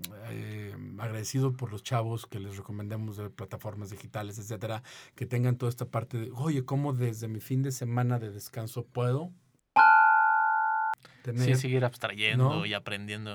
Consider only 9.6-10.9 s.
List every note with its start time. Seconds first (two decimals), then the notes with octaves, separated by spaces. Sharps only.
9.76 G#5 A5 C6 F6 F#6